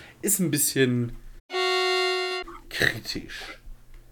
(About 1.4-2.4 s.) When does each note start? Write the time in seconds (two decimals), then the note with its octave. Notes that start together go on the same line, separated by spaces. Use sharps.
1.52 F#4 F5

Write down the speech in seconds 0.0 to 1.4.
ist ein bisschen